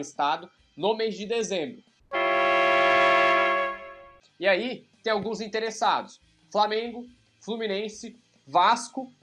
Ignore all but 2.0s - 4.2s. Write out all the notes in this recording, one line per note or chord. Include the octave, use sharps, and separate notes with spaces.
G3 E4 F4 C#5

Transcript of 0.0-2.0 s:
o Estado no mês de dezembro.